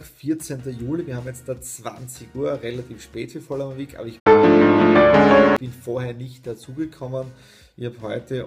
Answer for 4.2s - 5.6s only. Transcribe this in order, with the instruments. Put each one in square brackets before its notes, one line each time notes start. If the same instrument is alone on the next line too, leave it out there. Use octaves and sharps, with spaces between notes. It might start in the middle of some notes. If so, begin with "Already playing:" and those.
[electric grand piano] G#2 [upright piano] A4
[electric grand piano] F3 A3 D4
G#2
F3 A3 D4
[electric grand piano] D2 [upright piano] D5
[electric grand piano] D3 G#3 C#4
[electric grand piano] D2 [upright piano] C#5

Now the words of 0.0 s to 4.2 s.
14. Juli, wir haben jetzt da 20 Uhr, relativ spät für Voller Weg, aber ich